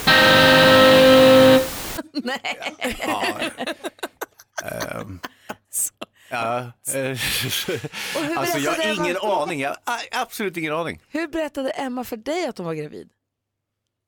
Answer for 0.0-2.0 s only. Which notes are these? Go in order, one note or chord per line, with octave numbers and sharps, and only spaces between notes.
C4 D#4